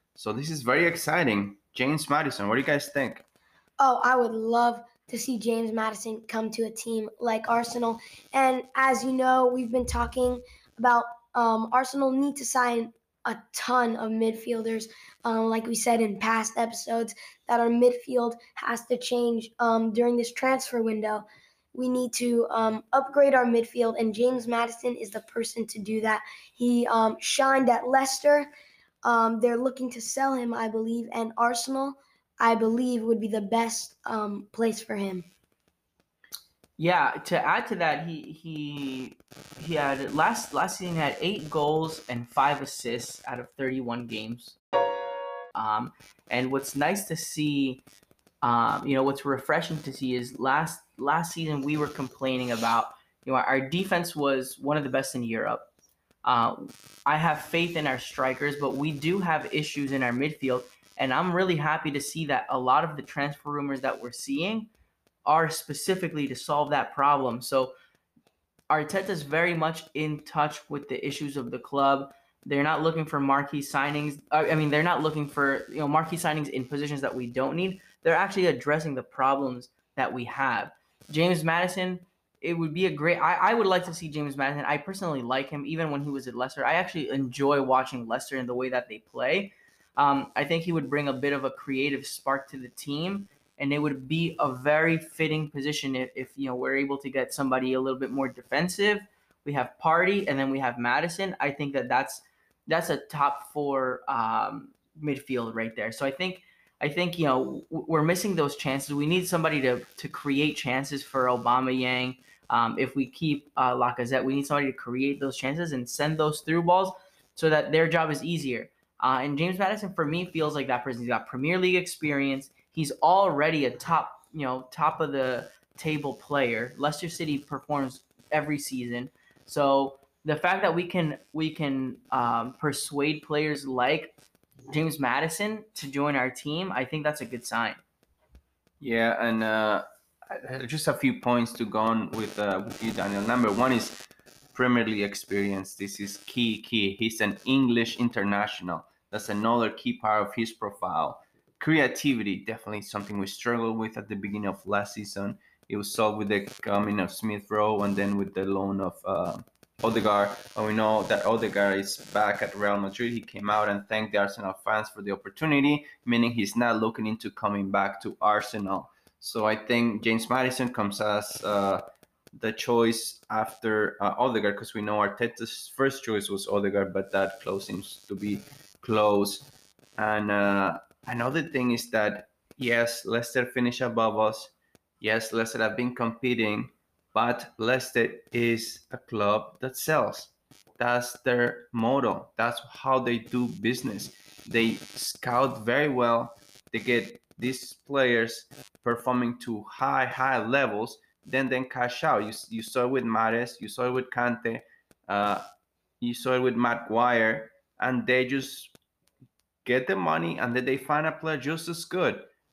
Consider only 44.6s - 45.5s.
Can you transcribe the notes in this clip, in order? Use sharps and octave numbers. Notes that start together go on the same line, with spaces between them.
B4 C#5 F5 A#5